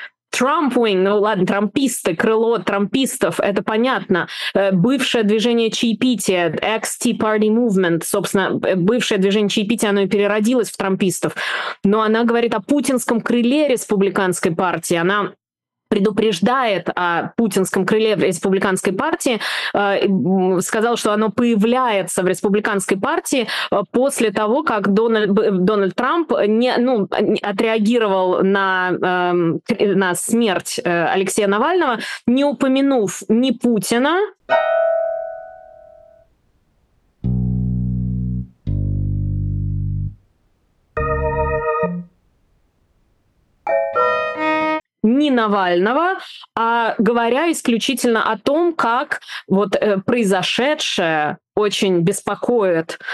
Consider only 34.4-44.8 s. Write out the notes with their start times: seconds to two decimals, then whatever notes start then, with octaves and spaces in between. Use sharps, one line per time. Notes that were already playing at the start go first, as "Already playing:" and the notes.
34.49 D#5 E5 F#5 G5 A#5
37.24 B1
38.67 G1
40.97 D1 C#2 A#4 D#5
41.83 F3
43.67 C#5 E5 G#5
43.96 B4 D#5 B5
44.38 D#4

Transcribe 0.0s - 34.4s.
Трампвинг, ну ладно, трамписты, крыло трампистов, это понятно. Э, бывшее движение чаепития, XT Party Movement, собственно, э, бывшее движение чаепития, оно и переродилось в трампистов. Но она говорит о путинском крыле республиканской партии. Она предупреждает о путинском крыле республиканской партии, э, сказал, что оно появляется в республиканской партии э, после того, как Дональд, Дональд Трамп не, ну, отреагировал на, эм, на смерть э, Алексея Навального, не упомянув ни Путина,